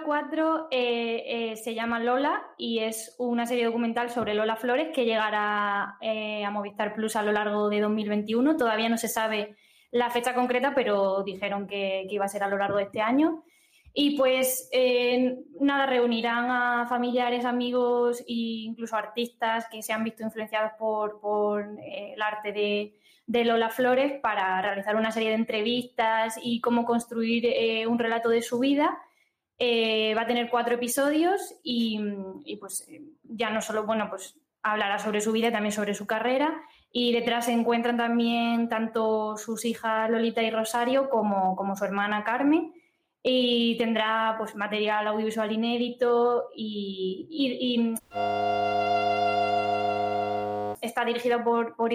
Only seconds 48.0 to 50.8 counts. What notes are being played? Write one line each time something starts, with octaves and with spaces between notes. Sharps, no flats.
G#2 F5